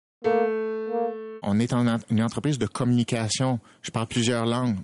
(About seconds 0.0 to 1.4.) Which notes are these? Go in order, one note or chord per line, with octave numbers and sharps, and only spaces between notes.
A3 A#3
A#3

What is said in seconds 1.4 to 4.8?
On est en une entreprise de communication. Je parle plusieurs langues.